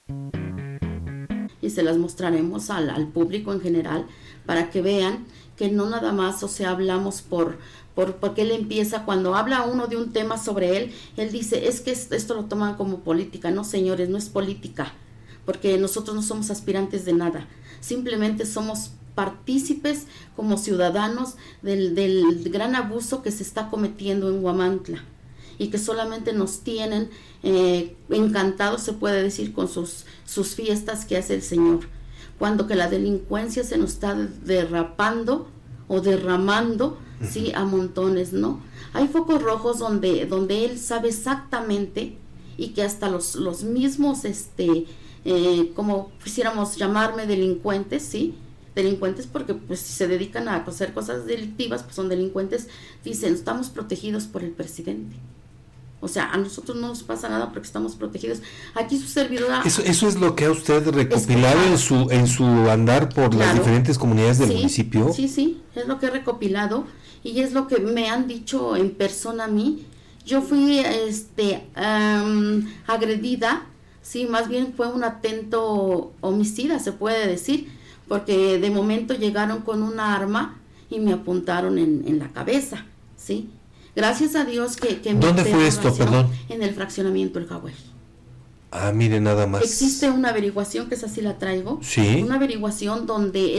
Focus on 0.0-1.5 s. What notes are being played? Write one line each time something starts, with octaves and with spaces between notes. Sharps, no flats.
C#3
F#2 D#3 F#3
C#3
E2 E3 G#3
C#3
G#3 B3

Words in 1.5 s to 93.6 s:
y se las mostraremos al, al público en general para que vean que no nada más, o sea, hablamos por, por, porque él empieza, cuando habla uno de un tema sobre él, él dice, es que esto lo toman como política. No, señores, no es política, porque nosotros no somos aspirantes de nada, simplemente somos partícipes como ciudadanos del, del gran abuso que se está cometiendo en Huamantla y que solamente nos tienen eh, encantados, se puede decir, con sus, sus fiestas que hace el Señor cuando que la delincuencia se nos está derrapando o derramando, sí, a montones, ¿no? Hay focos rojos donde, donde él sabe exactamente y que hasta los, los mismos, este, eh, como quisiéramos llamarme delincuentes, ¿sí? Delincuentes porque pues si se dedican a hacer cosas delictivas, pues son delincuentes, dicen, estamos protegidos por el presidente. O sea, a nosotros no nos pasa nada porque estamos protegidos. Aquí su servidora... Eso, eso es lo que ha usted recopilado en su en su andar por las diferentes comunidades del municipio. Sí, sí, es lo que he recopilado y es lo que me han dicho en persona a mí. Yo fui este agredida, sí, más bien fue un atento homicida, se puede decir, porque de momento llegaron con una arma y me apuntaron en, en la cabeza, ¿sí? Gracias a Dios que... que ¿Dónde fue esto, perdón? En el fraccionamiento El Jagüey. Ah, mire, nada más. Existe una averiguación, que es así la traigo. Sí. Una averiguación donde